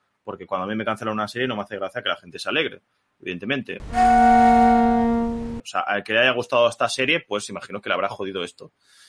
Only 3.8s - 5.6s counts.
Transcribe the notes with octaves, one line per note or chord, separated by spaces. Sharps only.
A#3 F#5